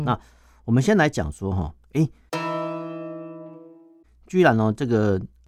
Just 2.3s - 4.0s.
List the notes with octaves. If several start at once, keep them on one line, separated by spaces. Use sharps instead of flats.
E3 D#4 B4 D#5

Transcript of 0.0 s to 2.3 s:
那我们先来讲说哈，哎，